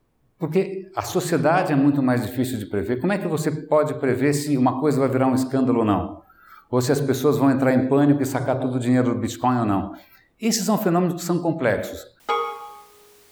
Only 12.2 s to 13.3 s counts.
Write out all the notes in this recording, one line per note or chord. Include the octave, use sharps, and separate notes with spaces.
G#4 A#4 C#6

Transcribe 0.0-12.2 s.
porque a sociedade é muito mais difícil de prever. Como é que você pode prever se uma coisa vai virar um escândalo ou não? Ou se as pessoas vão entrar em pânico e sacar todo o dinheiro do Bitcoin ou não? Esses são fenômenos que são complexos.